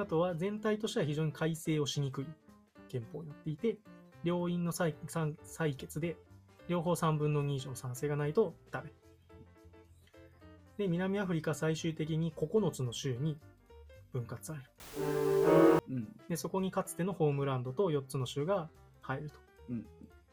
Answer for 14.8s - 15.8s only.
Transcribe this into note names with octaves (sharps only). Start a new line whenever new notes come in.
D3 G4
D#3 E3 D#4 F#4 G#4 C#5